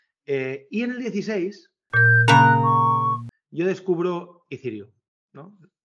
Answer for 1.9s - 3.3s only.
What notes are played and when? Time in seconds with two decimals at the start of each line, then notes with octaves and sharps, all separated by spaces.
1.94 A#2 A#4 G6
2.28 C#3 A#3 A#4 A#5 F#6
2.64 C#6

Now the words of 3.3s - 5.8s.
yo descubro Ethereum, ¿no?